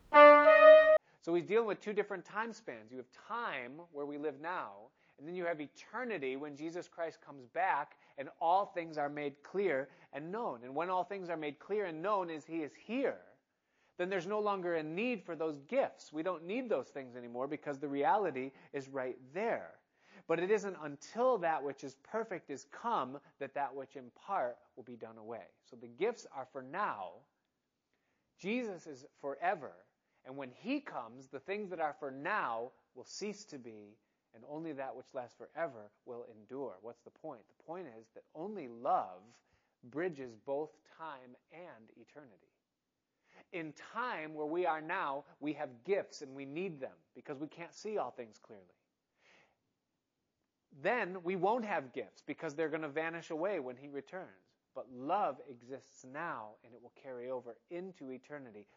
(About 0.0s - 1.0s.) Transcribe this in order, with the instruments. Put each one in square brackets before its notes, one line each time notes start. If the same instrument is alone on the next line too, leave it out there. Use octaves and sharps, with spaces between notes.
[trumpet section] D4
D#5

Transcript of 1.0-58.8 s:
So he's dealing with two different time spans. You have time where we live now, and then you have eternity when Jesus Christ comes back and all things are made clear and known. And when all things are made clear and known is He is here, then there's no longer a need for those gifts. We don't need those things anymore because the reality is right there. But it isn't until that which is perfect is come that that which in part will be done away. So the gifts are for now. Jesus is forever. And when He comes, the things that are for now will cease to be and only that which lasts forever will endure. What's the point? The point is that only love bridges both time and eternity. In time where we are now, we have gifts and we need them because we can't see all things clearly. Then we won't have gifts because they're going to vanish away when he returns. But love exists now and it will carry over into eternity.